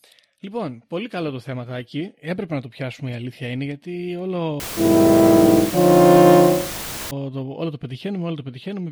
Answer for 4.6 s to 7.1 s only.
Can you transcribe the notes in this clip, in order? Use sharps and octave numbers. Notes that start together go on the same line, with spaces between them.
B1 G#2 D#3 G3 E4
D3 F3 C4 D#4 F4 C#5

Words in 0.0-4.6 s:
Λοιπόν, πολύ καλό το θέματάκι. Έπρεπε να το πιάσουμε η αλήθεια είναι, γιατί όλο